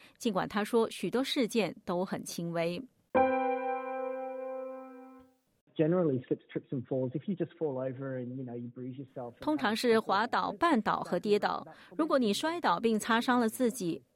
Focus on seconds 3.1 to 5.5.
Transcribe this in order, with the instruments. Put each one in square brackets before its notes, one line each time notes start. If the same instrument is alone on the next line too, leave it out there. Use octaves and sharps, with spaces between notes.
[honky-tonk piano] C4 B4 G5